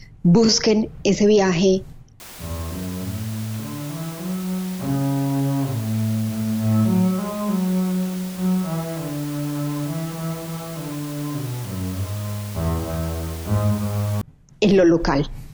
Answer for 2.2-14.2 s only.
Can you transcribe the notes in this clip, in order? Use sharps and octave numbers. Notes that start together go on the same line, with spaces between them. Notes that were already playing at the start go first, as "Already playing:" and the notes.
E2
F#2
A2
D3
E3
F#3
C#3
A2
A2
A2
F#3
G#3
F#3
F#3
E3
D3
E3
E3
E3
D3
D3
B2
F#2
G#2
E2
E2
G#2
G#2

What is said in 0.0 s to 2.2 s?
busquen ese viaje